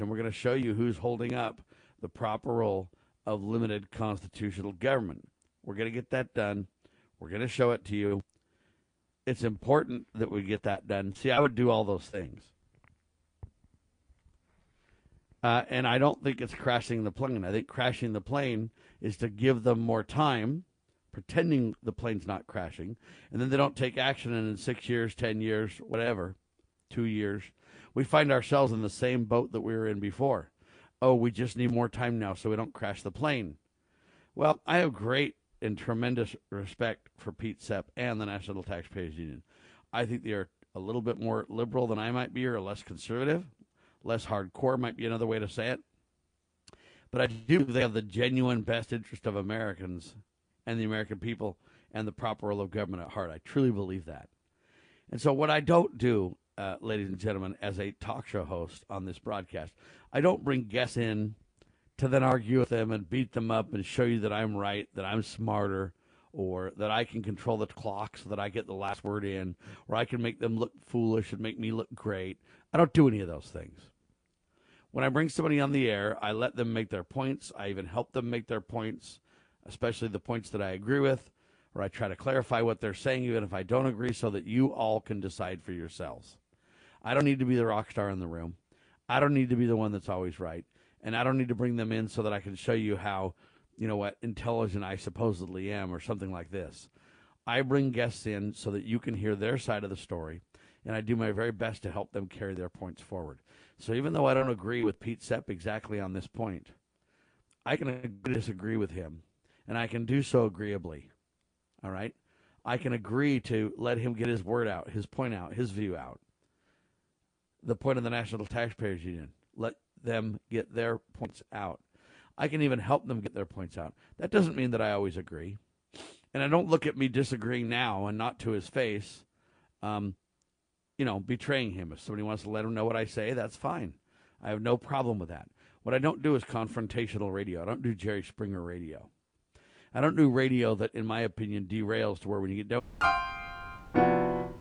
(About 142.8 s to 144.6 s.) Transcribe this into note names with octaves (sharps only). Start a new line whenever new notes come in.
F5 G5 C6 D6 D#6 F6
C3 F3 B3 D4 E4 F#4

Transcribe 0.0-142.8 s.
And we're going to show you who's holding up the proper role of limited constitutional government. We're going to get that done. We're going to show it to you. It's important that we get that done. See, I would do all those things. Uh, and I don't think it's crashing the plane. I think crashing the plane is to give them more time, pretending the plane's not crashing, and then they don't take action. And in six years, 10 years, whatever, two years, we find ourselves in the same boat that we were in before oh, we just need more time now so we don't crash the plane. Well, I have great and tremendous respect for Pete Sepp and the National Taxpayers Union. I think they are a little bit more liberal than I might be, or less conservative, less hardcore might be another way to say it. But I do they have the genuine best interest of Americans and the American people and the proper role of government at heart. I truly believe that. And so, what I don't do uh, ladies and gentlemen, as a talk show host on this broadcast. I don't bring guests in to then argue with them and beat them up and show you that I'm right, that I'm smarter, or that I can control the clock so that I get the last word in, or I can make them look foolish and make me look great. I don't do any of those things. When I bring somebody on the air, I let them make their points. I even help them make their points, especially the points that I agree with, or I try to clarify what they're saying, even if I don't agree, so that you all can decide for yourselves. I don't need to be the rock star in the room. I don't need to be the one that's always right. And I don't need to bring them in so that I can show you how, you know what, intelligent I supposedly am or something like this. I bring guests in so that you can hear their side of the story, and I do my very best to help them carry their points forward. So even though I don't agree with Pete Sepp exactly on this point, I can disagree with him, and I can do so agreeably. All right? I can agree to let him get his word out, his point out, his view out the point of the National Taxpayers Union. Let them get their points out. I can even help them get their points out. That doesn't mean that I always agree. And I don't look at me disagreeing now and not to his face, um, you know, betraying him. If somebody wants to let him know what I say, that's fine. I have no problem with that. What I don't do is confrontational radio. I don't do Jerry Springer radio. I don't do radio that, in my opinion, derails to where when you get done